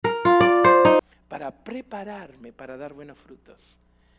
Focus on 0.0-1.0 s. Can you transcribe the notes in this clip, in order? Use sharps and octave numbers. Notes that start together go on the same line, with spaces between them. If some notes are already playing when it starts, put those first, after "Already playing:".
A#4
F4
D5
C5
D#4